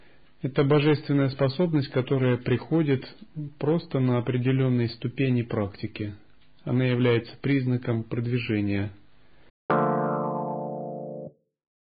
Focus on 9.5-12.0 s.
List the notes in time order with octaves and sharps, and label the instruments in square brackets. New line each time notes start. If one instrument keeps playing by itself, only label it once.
[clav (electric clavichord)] D3 F3 A3 A#3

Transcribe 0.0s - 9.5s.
Это божественная способность, которая приходит просто на определенной ступени практики. Она является признаком продвижения–